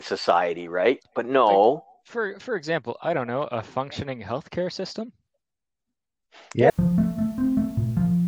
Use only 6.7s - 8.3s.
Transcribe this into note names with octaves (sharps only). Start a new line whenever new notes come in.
F3
A3
A3
C4
A3
A#2
F3